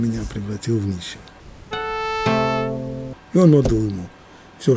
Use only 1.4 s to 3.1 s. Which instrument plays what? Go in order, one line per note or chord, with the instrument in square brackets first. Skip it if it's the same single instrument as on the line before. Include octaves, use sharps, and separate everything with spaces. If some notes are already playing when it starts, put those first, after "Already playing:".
[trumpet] A4 [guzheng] F#5
[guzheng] C3 A3